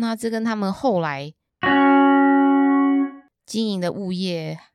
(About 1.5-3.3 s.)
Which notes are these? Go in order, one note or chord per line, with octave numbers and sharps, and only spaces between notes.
C#4 F#4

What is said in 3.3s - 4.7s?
经营的物业